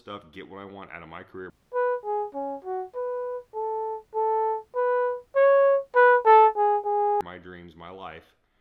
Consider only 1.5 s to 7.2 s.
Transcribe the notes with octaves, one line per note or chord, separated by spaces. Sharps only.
B4
G#4
C#4
F#4
B4
A4
A4
B4
C#5
B4
A4
G#4
G#4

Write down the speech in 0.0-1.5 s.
stuff, get what I want out of my career,